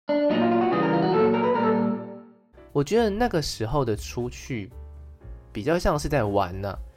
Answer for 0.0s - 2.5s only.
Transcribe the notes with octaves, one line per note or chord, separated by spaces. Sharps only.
D4
A#2 F#3 D#4
F4
F4
F#4
C#3 E3 G3 G#4
A#4
F4
F#4
A#2 F#3 A4
A#4
B4
A#2 G3 A#4
A4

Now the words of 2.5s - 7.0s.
我觉得那个时候的出去比较像是在玩呢、